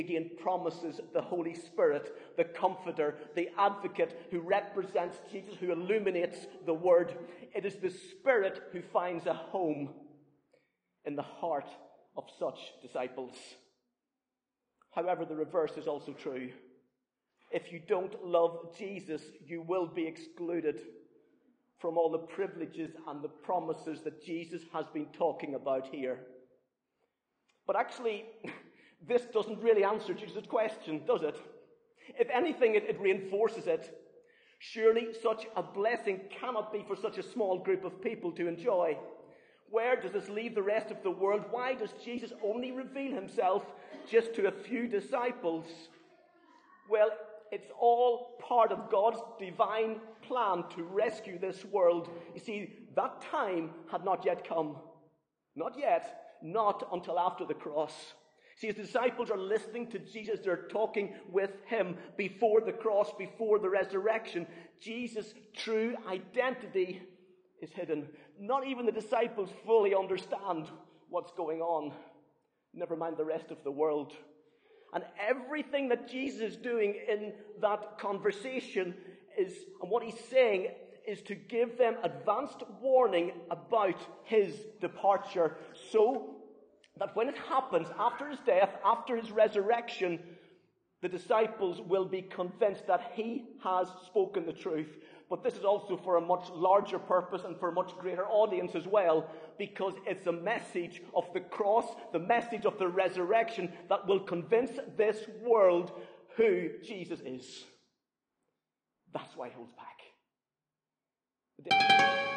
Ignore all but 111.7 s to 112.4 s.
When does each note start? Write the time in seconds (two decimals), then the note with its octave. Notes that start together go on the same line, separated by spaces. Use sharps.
111.71 G5
111.80 G#5
111.90 G5
111.99 C#5